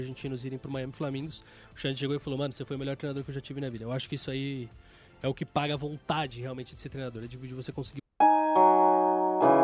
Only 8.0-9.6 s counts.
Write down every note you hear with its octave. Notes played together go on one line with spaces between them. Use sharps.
D#4 G#5
F#3
C#3 E3 G#4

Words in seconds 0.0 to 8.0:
argentinos irem pro Miami Flamingos, o Xande chegou e falou, mano, você foi o melhor treinador que eu já tive na vida. Eu acho que isso aí é o que paga a vontade realmente de ser treinador, é de de você conseguir